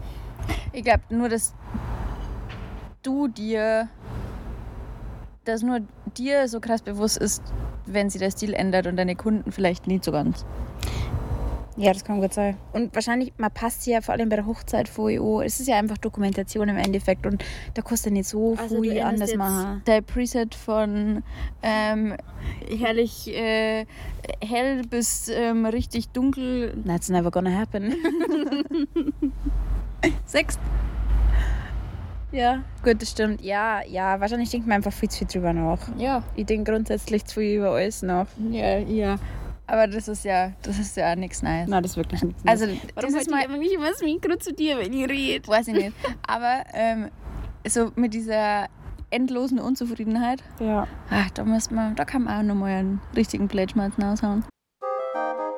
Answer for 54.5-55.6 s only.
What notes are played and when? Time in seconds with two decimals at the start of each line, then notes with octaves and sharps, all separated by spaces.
54.82 G4 G#4 C5
54.98 E5
55.14 A#3 D#4 G5
55.38 D#4 G#4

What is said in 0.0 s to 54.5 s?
Ich glaube nur, dass du dir, dass nur dir so krass bewusst ist, wenn sich der Stil ändert und deine Kunden vielleicht nicht so ganz. Ja, das kann gut sein. Und wahrscheinlich, man passt ja vor allem bei der Hochzeit vor EU. Es ist ja einfach Dokumentation im Endeffekt und da kostet nicht so also viel anders machen. Der Preset von ähm, herrlich äh, hell bis ähm, richtig dunkel. That's never gonna happen. Sechs. Ja, gut, das stimmt. Ja, ja, wahrscheinlich denkt man einfach viel zu viel drüber nach. Ja. Ich denke grundsätzlich zu viel über alles nach. Ja, ja. Aber das ist ja, das ist ja nichts Neues. Nein, das ist wirklich nichts Neues. Also, Warum das ist mal nicht immer das Mikro zu dir, wenn ich rede? Weiß ich nicht. Aber ähm, so mit dieser endlosen Unzufriedenheit. Ja. Ach, da muss man, da kann man auch nochmal einen richtigen Plätschmerzen aushauen.